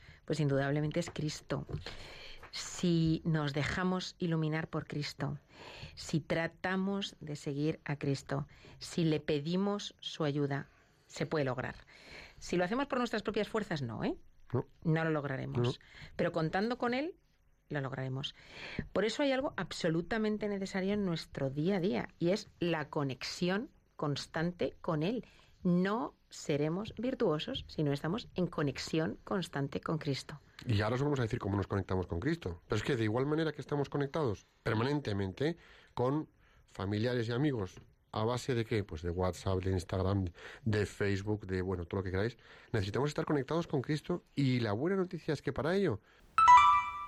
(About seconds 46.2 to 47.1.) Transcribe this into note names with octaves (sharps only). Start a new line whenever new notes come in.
E6
B5
D6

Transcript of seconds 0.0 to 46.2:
Pues indudablemente es Cristo. Si nos dejamos iluminar por Cristo, si tratamos de seguir a Cristo, si le pedimos su ayuda, se puede lograr. Si lo hacemos por nuestras propias fuerzas, no, ¿eh? ¿No? No lo lograremos. Pero contando con Él, lo lograremos. Por eso hay algo absolutamente necesario en nuestro día a día y es la conexión constante con Él. No seremos virtuosos si no estamos en conexión constante con Cristo. Y ahora os vamos a decir cómo nos conectamos con Cristo. Pero es que de igual manera que estamos conectados permanentemente con familiares y amigos, ¿a base de qué? Pues de WhatsApp, de Instagram, de Facebook, de, bueno, todo lo que queráis. Necesitamos estar conectados con Cristo y la buena noticia es que para ello